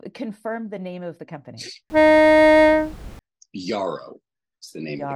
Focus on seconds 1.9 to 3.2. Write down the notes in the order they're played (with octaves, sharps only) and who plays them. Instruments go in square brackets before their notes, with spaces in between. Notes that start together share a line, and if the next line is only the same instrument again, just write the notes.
[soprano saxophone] D#4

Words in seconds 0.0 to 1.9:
confirm the name of the company.